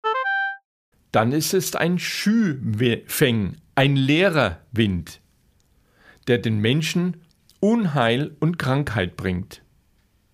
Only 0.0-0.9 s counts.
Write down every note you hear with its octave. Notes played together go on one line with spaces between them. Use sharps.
A4
C5
G5